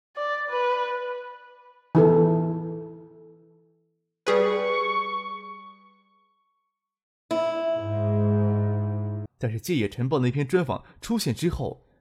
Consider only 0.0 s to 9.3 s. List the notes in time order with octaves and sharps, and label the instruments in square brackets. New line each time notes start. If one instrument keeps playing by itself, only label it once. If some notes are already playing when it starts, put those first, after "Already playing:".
[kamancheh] D5
B4
[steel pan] E3 E4 A4
[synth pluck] G3 G#4 B4 [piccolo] C#6
[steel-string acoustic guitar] E4
[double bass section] G#2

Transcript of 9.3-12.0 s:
但是《建业晨报》那篇专访出现之后，